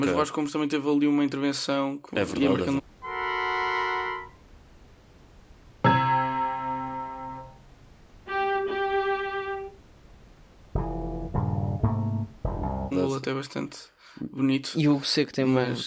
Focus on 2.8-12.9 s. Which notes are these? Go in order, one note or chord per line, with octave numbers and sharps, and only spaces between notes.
F#4 A4 A#4 F#5 B5 C6
C3 E6 G#6
G4
G4
F1 E3
D#1 G2 C#3
G#2 C3 A3 A#3
E1 G2
C2 F#2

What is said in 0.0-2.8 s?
mas o Vasco Gomes também teve ali uma intervenção que é verdade, ia marcando é